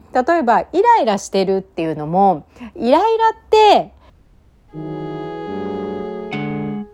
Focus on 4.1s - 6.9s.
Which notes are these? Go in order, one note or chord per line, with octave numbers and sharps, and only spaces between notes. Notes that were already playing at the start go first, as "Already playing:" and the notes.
D#3 E3 F#3 G#4
G2 F#3 A3
D3 G#3 F#5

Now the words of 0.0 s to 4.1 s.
例えば、イライラしてるっていうのも、イライラって、